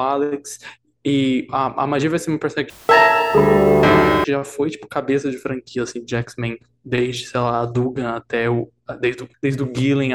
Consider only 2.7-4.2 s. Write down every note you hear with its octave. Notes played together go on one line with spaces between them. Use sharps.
A#4 E5 A5 A#5 G#6
D2 G3 G#4 A4 B5
F#2 D#3 F#4 D#5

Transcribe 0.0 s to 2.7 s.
Alex, e a, a magia vai ser uma personagem